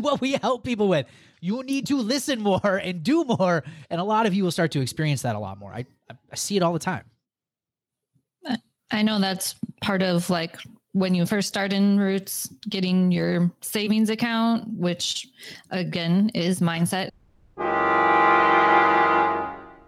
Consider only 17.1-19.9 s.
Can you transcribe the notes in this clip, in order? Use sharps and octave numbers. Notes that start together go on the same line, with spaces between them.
F#2 E3 G#3 F4 G4